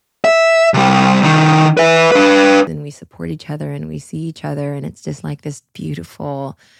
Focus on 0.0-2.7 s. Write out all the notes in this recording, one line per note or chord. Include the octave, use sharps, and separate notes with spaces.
E5
C3 G3
C2 D#3
B4 E5
D4 B4